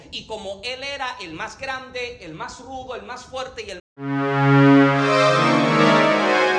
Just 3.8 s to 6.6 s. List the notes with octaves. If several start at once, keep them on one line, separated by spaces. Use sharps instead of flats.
C#3
C5 D#5 D6 E6
D#3 E3 A#3 D4 C#6
G#3 D#4 A#4 C#5 D5 E5
F#4 C5 G#5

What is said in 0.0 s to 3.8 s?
Y como él era el más grande, el más rudo, el más fuerte y el